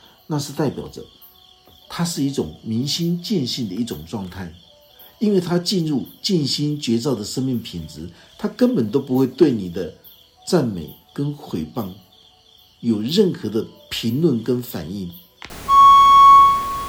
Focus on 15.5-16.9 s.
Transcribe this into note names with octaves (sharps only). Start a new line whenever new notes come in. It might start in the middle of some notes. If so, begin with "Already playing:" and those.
C#6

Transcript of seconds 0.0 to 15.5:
那是代表着他是一种明心见性的一种状态，因为他进入静心觉照的生命品质，他根本都不会对你的赞美跟毁谤有任何的评论跟反应，